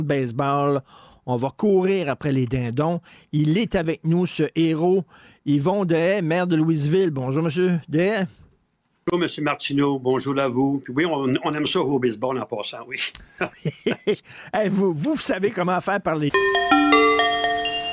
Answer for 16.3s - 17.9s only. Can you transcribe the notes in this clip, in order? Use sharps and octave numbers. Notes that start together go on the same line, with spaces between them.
G4
F5
D4
A4
F5
F5
F7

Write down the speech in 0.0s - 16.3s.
baseball, on va courir après les dindons. Il est avec nous, ce héros, Yvon Dehaye, maire de Louisville. Bonjour, monsieur Dehaye. Bonjour, M. Martineau. Bonjour à vous. oui, on, aime ça au baseball en passant, oui. vous, vous savez comment faire parler